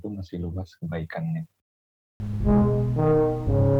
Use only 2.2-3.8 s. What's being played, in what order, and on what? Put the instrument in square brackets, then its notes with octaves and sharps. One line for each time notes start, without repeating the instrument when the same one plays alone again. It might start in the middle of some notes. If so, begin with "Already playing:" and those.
Already playing: [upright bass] G#2
C#3
[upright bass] B2 [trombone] G#3
[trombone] D#3
[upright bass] G#2 [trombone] C#3